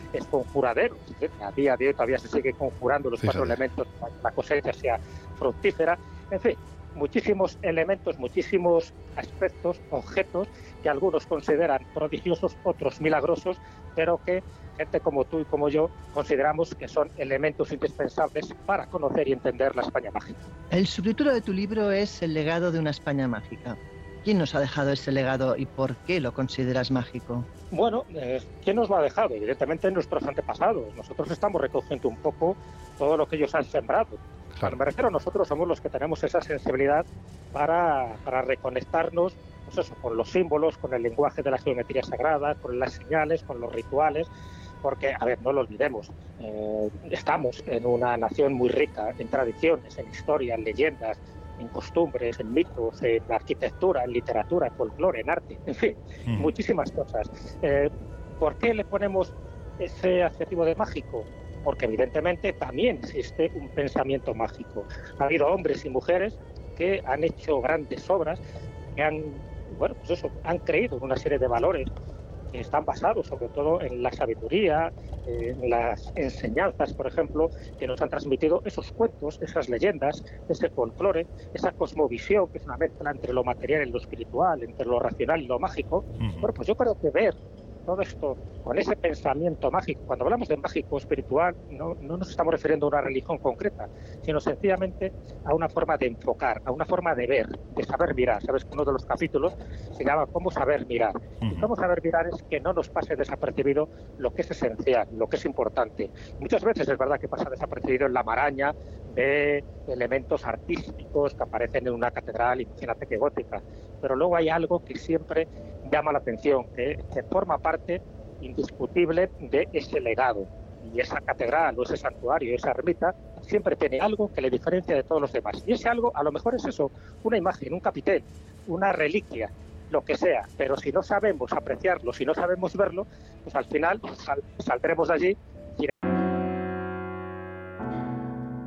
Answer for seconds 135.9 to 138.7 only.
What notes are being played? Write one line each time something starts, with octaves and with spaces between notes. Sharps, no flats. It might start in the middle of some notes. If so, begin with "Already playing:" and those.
F#2 F#3 C4 E4
C2 B2 A3 E4